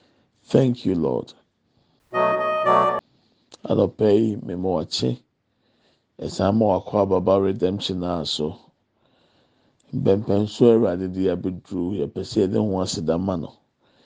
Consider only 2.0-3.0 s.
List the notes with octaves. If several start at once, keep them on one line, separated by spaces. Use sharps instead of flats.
B2 F#3 A3 D#5
D#5
B2 F#3 A3 D5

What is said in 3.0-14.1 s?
Anɔpɛ yi, mmemme wakye, ɛsan ma wakɔ ababa redemption naa so. Mpɛmpɛnso Awurade de abɛduru, yɛpɛ sɛ yɛde ho aseda ma no.